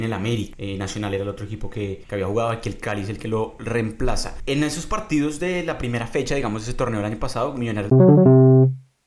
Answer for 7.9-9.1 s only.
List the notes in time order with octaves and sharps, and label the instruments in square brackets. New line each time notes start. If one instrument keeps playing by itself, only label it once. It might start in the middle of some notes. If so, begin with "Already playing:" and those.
[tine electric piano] C3
F#3
D3
F#3
C3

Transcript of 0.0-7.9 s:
el América Nacional, era el otro equipo que, que, había jugado. Aquí el Cali es el que lo reemplaza. En esos partidos de la primera fecha, digamos, de ese torneo el año pasado, Millonarios